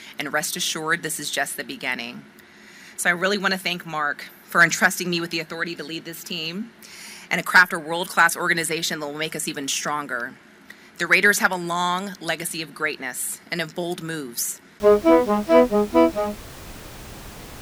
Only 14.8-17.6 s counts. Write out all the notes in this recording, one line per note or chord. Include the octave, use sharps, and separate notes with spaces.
G#3
B3 E4
G#3
B3 E4
G#3
B3 E4
G#3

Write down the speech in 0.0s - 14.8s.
And rest assured, this is just the beginning. So, I really want to thank Mark for entrusting me with the authority to lead this team and to craft a world class organization that will make us even stronger. The Raiders have a long legacy of greatness and of bold moves